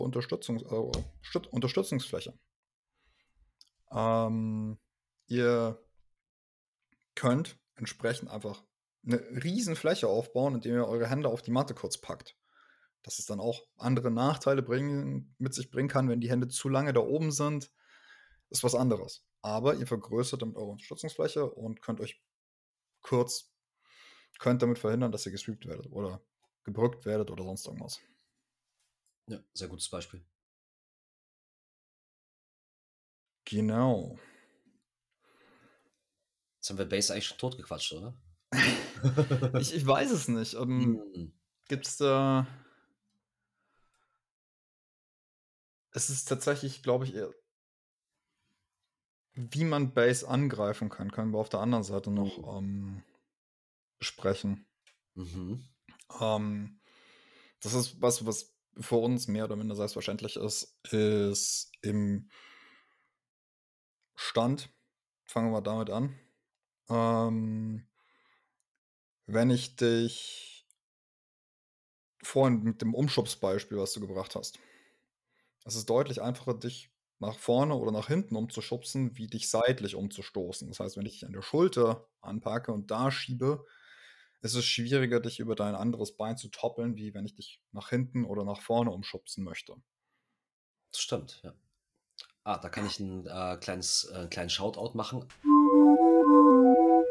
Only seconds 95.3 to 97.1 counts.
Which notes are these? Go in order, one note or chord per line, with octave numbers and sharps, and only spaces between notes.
D4 C6
B4
D4
F#5
E4
B4
D4 C6
B4
C4
F#5
E4
B4